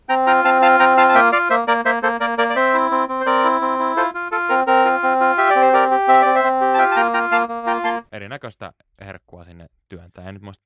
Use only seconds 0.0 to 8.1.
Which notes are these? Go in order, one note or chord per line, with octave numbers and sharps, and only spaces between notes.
C4 G5 A#5
F4 G5 A#5
C4 F5 A5
F4 F5 A5
C4 G5 A#5
F4 F5 A5
A5
A#3 E5 G5
F4 D5 F5
A#3 C5 E5
A#3 A#4 D5
A#3 C5 E5
A#3 A4 C5
A#3 A#4 D5
A#3 A#4 D5
D5
C4 C5 E5
E4
C4
C4
C5
C4 A#4 D5
E4
C4
E4
F4 A4 C5
F4
F4 A4
C4 A#4
C4 A#4
F4
C4
F4
G4 E5
D5
C4
C5
G4 A#4 D5
G4
C4 E5
C4 D5
C5 E5
C4
G4
A5
F4 E5 G5
A5
A#3 G5 A#5
F4 G5 A#5
A#3 F5 A5
A#3
F4 G5 A#5
A#3 A5 C6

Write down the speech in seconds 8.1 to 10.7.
erinäköistä herkkua sinne työntää. En nyt muista